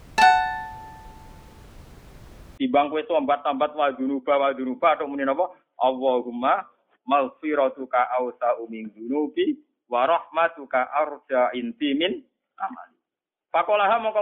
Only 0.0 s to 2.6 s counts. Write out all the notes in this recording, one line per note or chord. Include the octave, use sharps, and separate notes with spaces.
F#5 A5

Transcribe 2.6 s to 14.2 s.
timbang kowe sambat-sambat wa dunuba wa dunuba atau muni napa? Allahumma maghfiratuka ausa'u min dunubi wa rahmatuka arja inti min amali. Pakola ha mongko